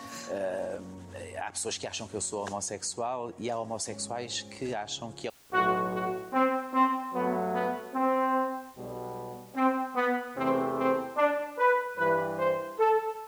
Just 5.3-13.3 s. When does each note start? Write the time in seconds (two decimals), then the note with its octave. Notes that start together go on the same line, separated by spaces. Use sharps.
5.52 B1 A2 F#3 F#4
5.92 F#4
6.33 C4
6.73 C4
7.13 G2 F#3 A3 B3
7.53 B3
7.94 C4
8.75 B1 B2 G3
9.56 C4
9.96 B3
10.37 E2 C3 E3 A3 C4
10.78 C4
11.17 D4
11.59 B4
11.98 G2 E3 G3 B4
12.38 C5
12.79 A4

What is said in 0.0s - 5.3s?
Ah, há pessoas que acham que eu sou homossexual e há homossexuais que acham que é